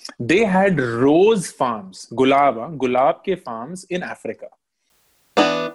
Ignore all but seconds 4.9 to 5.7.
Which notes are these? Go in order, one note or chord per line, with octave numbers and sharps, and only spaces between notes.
E3 B3 D4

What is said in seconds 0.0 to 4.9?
they had rose farms गुलाब हाँ, गुलाब के farms in Africa